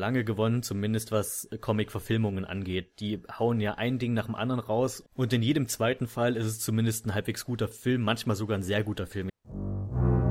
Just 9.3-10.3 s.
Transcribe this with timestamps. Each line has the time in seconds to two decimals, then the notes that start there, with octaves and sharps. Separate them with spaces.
9.48 G1
9.90 B1 F2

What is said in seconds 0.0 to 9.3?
lange gewonnen, zumindest was Comic-Verfilmungen angeht. Die hauen ja ein Ding nach dem anderen raus und in jedem zweiten Fall ist es zumindest ein halbwegs guter Film, manchmal sogar ein sehr guter Film.